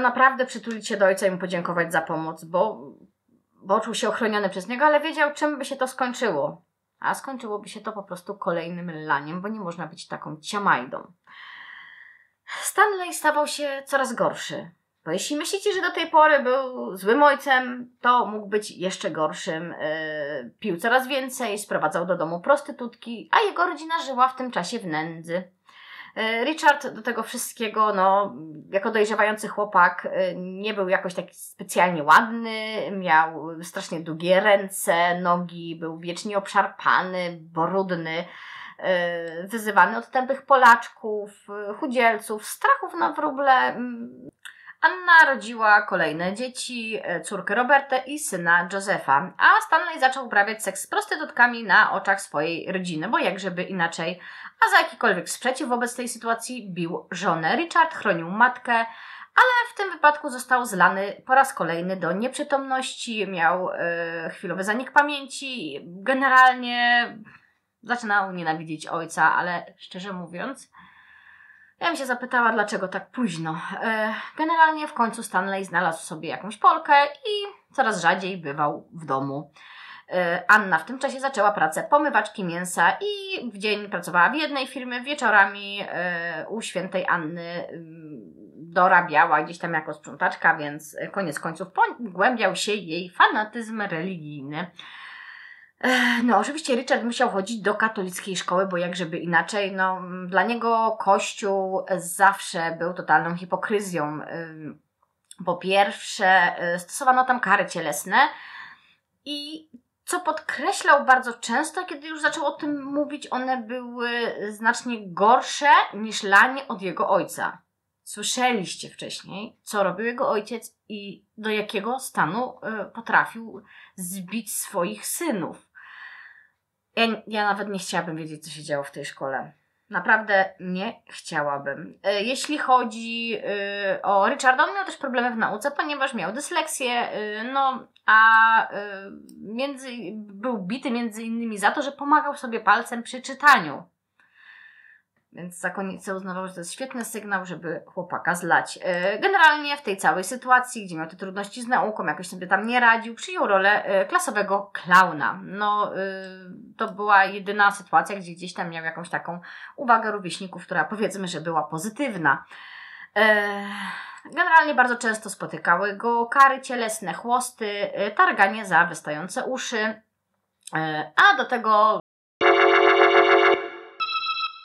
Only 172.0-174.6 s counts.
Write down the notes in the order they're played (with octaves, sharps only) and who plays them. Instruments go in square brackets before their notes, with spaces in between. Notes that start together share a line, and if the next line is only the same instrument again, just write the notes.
[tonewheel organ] F4 G4 A4 C#5 F5 F#5
E6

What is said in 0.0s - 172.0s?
naprawdę przytulić się do ojca i mu podziękować za pomoc, bo, bo czuł się ochroniony przez niego, ale wiedział, czym by się to skończyło. A skończyłoby się to po prostu kolejnym laniem, bo nie można być taką ciamajdą. Stanley stawał się coraz gorszy. Bo jeśli myślicie, że do tej pory był złym ojcem, to mógł być jeszcze gorszym. Yy, pił coraz więcej, sprowadzał do domu prostytutki, a jego rodzina żyła w tym czasie w nędzy. Yy, Richard do tego wszystkiego, no, jako dojrzewający chłopak, yy, nie był jakoś taki specjalnie ładny, miał strasznie długie ręce, nogi, był wiecznie obszarpany, brudny wyzywany od tępych Polaczków, chudzielców, strachów na wróble. Anna rodziła kolejne dzieci, e, córkę Robertę i syna Josefa, a Stanley zaczął uprawiać seks z prostytutkami na oczach swojej rodziny, bo jakżeby inaczej, a za jakikolwiek sprzeciw wobec tej sytuacji bił żonę. Richard chronił matkę, ale w tym wypadku został zlany po raz kolejny do nieprzytomności, miał e, chwilowy zanik pamięci, generalnie zaczynał nienawidzić ojca, ale szczerze mówiąc, ja bym się zapytała, dlaczego tak późno. E, generalnie w końcu Stanley znalazł sobie jakąś Polkę i coraz rzadziej bywał w domu. E, Anna w tym czasie zaczęła pracę pomywaczki mięsa i w dzień pracowała w jednej firmie, wieczorami e, u świętej Anny mm, dorabiała gdzieś tam jako sprzątaczka, więc koniec końców pogłębiał się jej fanatyzm religijny. No, oczywiście Richard musiał chodzić do katolickiej szkoły, bo jak żeby inaczej, no, dla niego Kościół zawsze był totalną hipokryzją. Po pierwsze, y, stosowano tam kary cielesne i co podkreślał bardzo często, kiedy już zaczął o tym mówić, one były znacznie gorsze niż lanie od jego ojca. Słyszeliście wcześniej, co robił jego ojciec i do jakiego stanu y, potrafił zbić swoich synów. Ja, ja nawet nie chciałabym wiedzieć, co się działo w tej szkole. Naprawdę nie chciałabym. E, jeśli chodzi e, o Richarda, on miał też problemy w nauce, ponieważ miał dysleksję, e, no a między, był bity między innymi za to, że pomagał sobie palcem przy czytaniu. Więc zakonnicy uznawały, że to jest świetny sygnał, żeby chłopaka zlać. E, generalnie w tej całej sytuacji, gdzie miał te trudności z nauką, jakoś sobie tam nie radził, przyjął rolę e, klasowego klauna. No, e, to była jedyna sytuacja, gdzie gdzieś tam miał jakąś taką uwagę rówieśników, która powiedzmy, że była pozytywna. Generalnie bardzo często spotykały go kary cielesne, chłosty, targanie za wystające uszy, a do tego,